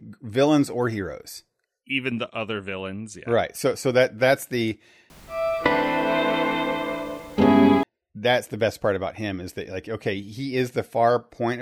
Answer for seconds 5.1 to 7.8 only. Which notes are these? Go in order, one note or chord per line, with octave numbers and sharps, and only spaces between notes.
E5 D6
E3 A3 C4 D4 B4 C5
G2 C#3 G#3 B3 C#4 E4 G#4